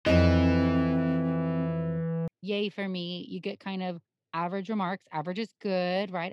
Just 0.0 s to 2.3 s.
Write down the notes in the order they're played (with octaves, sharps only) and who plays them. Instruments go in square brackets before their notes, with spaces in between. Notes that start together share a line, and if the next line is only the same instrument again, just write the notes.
[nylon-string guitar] F2 D#5 [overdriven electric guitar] E3 [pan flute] C4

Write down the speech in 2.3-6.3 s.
Yay for me. You get kind of average remarks. Average is good, right?